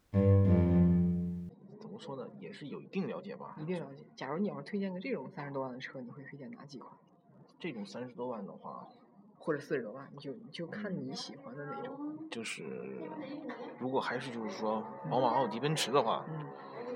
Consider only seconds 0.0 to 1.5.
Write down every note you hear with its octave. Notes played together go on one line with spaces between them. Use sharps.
G2
F2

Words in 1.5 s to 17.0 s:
怎么说呢，也是有一定了解吧。一定了解。假如你要是推荐个这种三十多万的车，你会推荐哪几款？这种三十多万的话，或者四十多万，你就你就看你喜欢的那种。就是如果还是就是说宝马、奥迪、奔驰的话，嗯